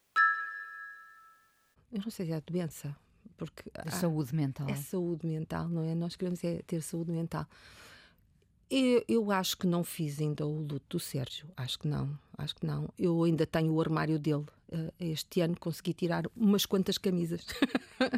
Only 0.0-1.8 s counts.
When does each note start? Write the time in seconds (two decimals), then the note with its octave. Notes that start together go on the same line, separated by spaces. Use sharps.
0.16 E6 G#6 A6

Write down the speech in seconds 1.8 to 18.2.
Eu não sei se é a doença. Porque a saúde mental. É saúde mental, não é? Nós queremos é ter saúde mental. Eu, eu, acho que não fiz ainda o luto do Sérgio. Acho que não, acho que não. Eu ainda tenho o armário dele. Uh, este ano consegui tirar umas quantas camisas.